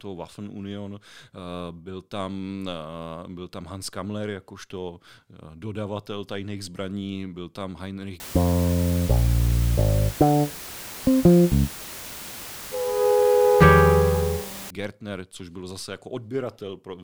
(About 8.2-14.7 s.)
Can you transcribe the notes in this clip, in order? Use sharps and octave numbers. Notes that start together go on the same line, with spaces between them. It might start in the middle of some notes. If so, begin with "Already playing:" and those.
F2
A#1
G#1
D3
C4
F3
C#2
G#4 B4
E2 D#3 F3 G3 G4 C#5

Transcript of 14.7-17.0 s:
Gertner, což byl zase jako odběratel pro